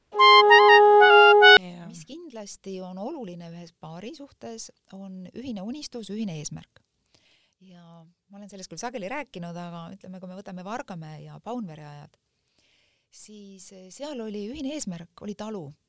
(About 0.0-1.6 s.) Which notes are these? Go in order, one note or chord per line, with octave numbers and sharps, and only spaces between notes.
G#4 C6
A#5
C6
A#5
F#5
F5
F#5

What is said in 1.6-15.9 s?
mis kindlasti on oluline ühes paarisuhtes, on ühine unistus, ühine eesmärk ja ma olen sellest küll sageli rääkinud, aga ütleme, kui me võtame Vargamäe ja Paunvere ajad, siis seal oli ühine eesmärk, oli talu